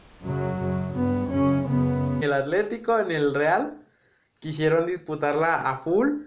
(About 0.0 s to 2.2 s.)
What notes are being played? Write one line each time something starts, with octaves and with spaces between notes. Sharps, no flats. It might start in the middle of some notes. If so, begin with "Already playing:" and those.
F#2 C#3 F#3
F#2 C#3
G2 B3
F#2 C#3 C#4
F#2 C#3 B3